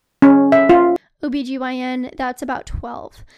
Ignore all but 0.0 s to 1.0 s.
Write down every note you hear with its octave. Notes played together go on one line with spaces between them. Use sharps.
C#4
E5
F4